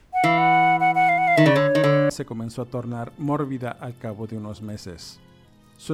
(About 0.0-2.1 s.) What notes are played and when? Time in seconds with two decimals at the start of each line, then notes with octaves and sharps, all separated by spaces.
0.14 F#5
0.24 E3 F5
0.38 F#5
0.80 F#5
0.95 F#5
1.09 F5
1.18 F#5
1.28 F5
1.37 D#3 E5
1.46 C#3 D5
1.55 D3 C#5
1.75 D#3
1.84 D3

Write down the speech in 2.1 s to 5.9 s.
se comenzó a tornar mórbida al cabo de unos meses. Su